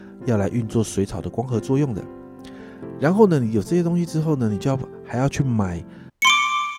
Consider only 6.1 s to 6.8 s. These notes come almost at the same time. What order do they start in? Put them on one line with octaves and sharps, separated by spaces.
C#7 C6 D7 D6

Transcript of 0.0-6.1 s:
要来运作水草的光合作用的。然后呢，你有这些东西之后呢，你就要还要去买